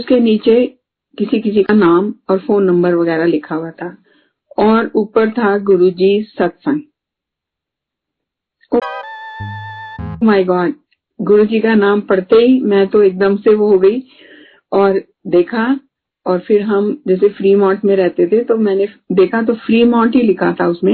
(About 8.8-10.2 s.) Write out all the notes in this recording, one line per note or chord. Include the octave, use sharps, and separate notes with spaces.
B4 C#5 D#5 G5 B5 G#6
A5
G#2
E2 G#2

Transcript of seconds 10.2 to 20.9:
माय गॉड गुरुजी का नाम पढ़ते ही मैं तो एकदम से वो हो गई और देखा और फिर हम जैसे फ्री मॉन्ट में रहते थे तो मैंने देखा तो फ्री मॉन्ट ही लिखा था उसमें।